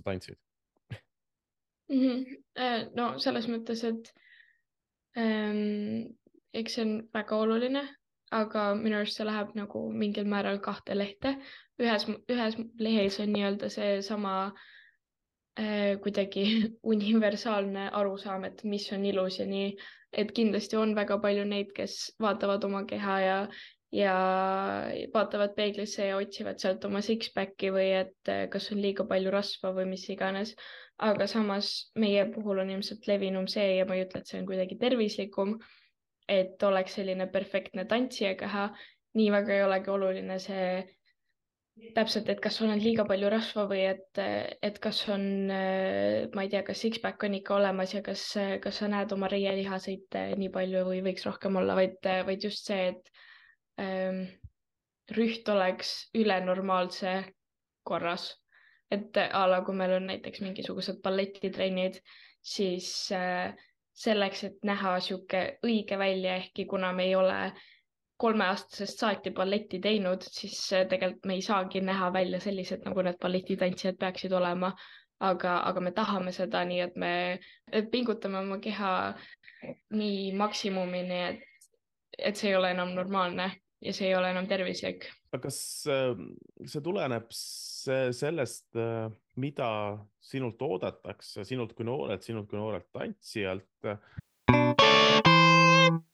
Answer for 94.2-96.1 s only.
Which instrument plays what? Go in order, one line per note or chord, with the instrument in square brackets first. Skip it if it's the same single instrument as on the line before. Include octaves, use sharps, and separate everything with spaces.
[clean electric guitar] B2 D4
[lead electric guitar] A3 D5 [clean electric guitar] A4 C#5
[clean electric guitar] E3 [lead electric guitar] C5